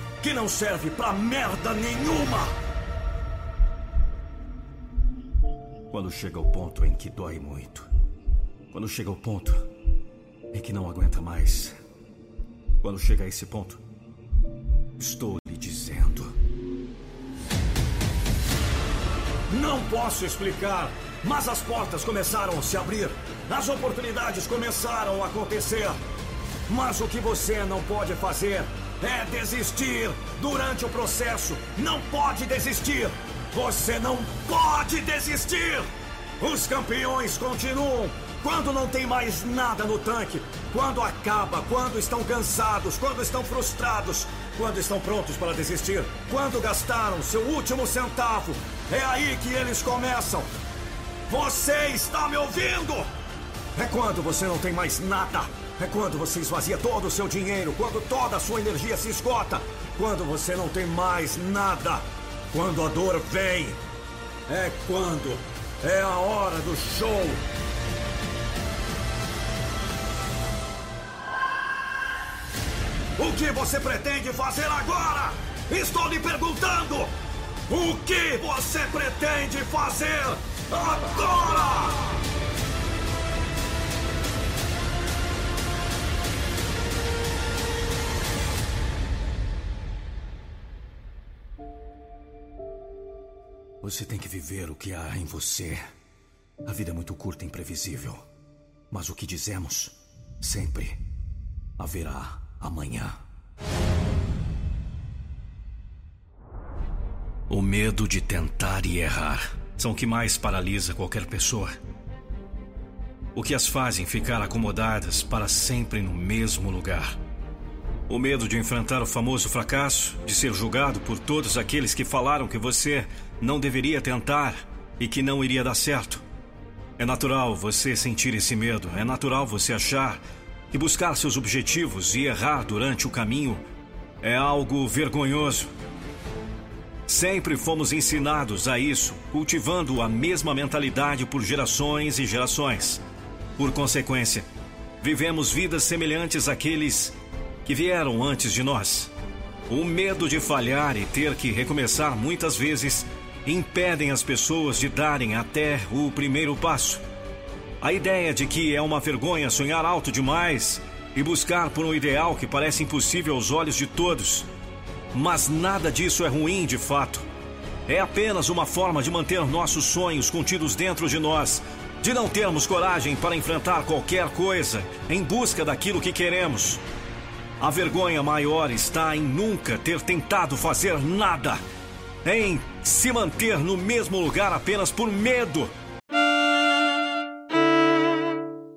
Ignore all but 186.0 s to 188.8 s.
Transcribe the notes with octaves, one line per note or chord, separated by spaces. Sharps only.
D4 F5
D3 E4